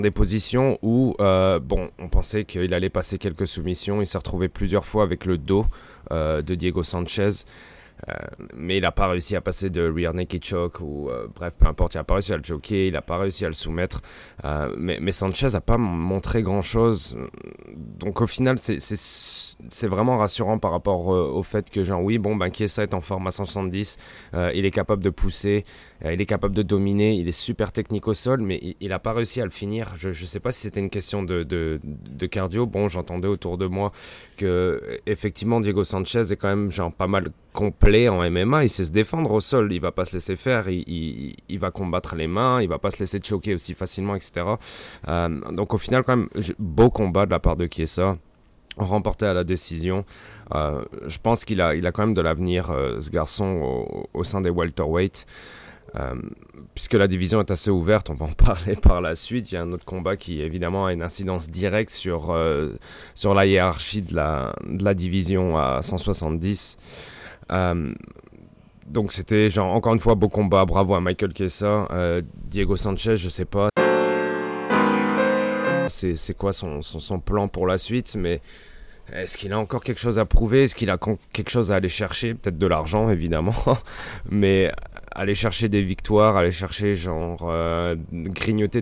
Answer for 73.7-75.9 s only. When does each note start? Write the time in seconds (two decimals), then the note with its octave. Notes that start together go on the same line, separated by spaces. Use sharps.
73.76 A#2 F#3 A3 D4 C5
74.70 F#2 D#3 G#3 B3 B4
75.18 C5
75.64 C#3 F3 C5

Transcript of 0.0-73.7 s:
des positions où, bon, on pensait qu'il allait passer quelques soumissions. Il s'est retrouvé plusieurs fois avec le dos de Diego Sanchez. Euh, mais il n'a pas réussi à passer de rear naked choke ou euh, bref, peu importe, il n'a pas réussi à le choquer, il n'a pas réussi à le soumettre. Euh, mais, Sanchez n'a pas montré grand chose. Donc au final, c'est vraiment rassurant par rapport au fait que, genre, oui, bon, ben, Kiesa est en forme à 170, il est capable de pousser, il est capable de dominer, il est super technique au sol, mais il n'a pas réussi à le finir. Je ne sais pas si c'était une question de, de, de cardio. Bon, j'entendais autour de moi que, effectivement, Diego Sanchez est quand même, genre, pas mal complet en MMA, il sait se défendre au sol, il va pas se laisser faire, il, va combattre les mains, il va pas se laisser choquer aussi facilement, etc. Euh, donc au final, quand même, beau combat de la part de Kiesa remporté à la décision. Euh, je pense qu'il a, il a quand même de l'avenir, euh, ce garçon, au, sein des welterweight. puisque la division est assez ouverte, on va en parler par la suite. Il y a un autre combat qui évidemment a une incidence directe sur, sur la hiérarchie de la, de la division à 170. Euh, donc c'était genre encore une fois beau combat, bravo à Michael Kessa. Euh, Diego Sanchez, je sais pas